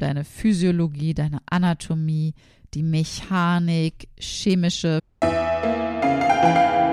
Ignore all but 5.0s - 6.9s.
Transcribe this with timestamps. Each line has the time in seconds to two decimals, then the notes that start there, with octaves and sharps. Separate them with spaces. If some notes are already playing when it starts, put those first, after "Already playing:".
5.22 E2 E5
5.63 A#3
6.02 C#3 F5
6.21 F5
6.30 G5
6.43 E3 G5
6.56 F5